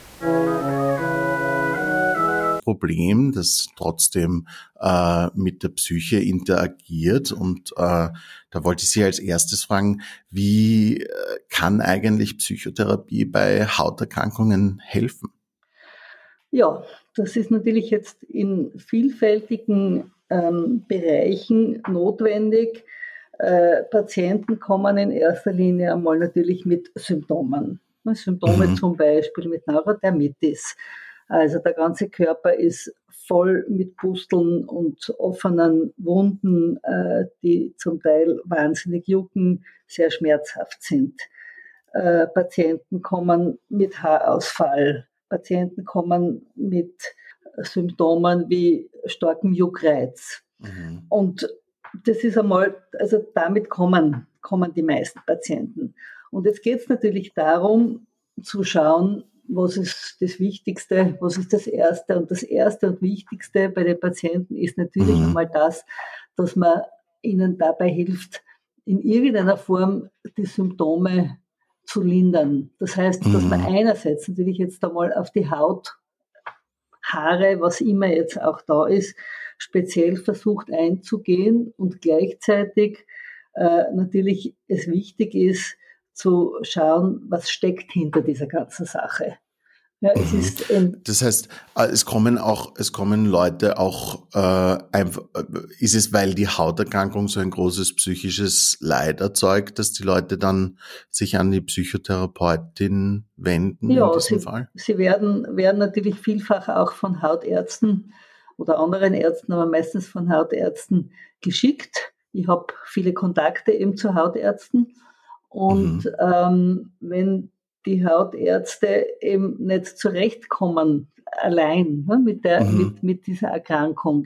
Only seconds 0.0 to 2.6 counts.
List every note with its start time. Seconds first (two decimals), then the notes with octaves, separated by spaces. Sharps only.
0.21 C#3 E3 C#4
0.33 C#4
0.47 D#4
0.60 C#3 A4
0.69 C#5
0.78 D#5
0.89 C#5
0.98 C#3 E3 B4
1.36 C#3 E3
1.75 D#3 F#3 F#5
2.14 E3 G#3 E5
2.28 F#5
2.41 E5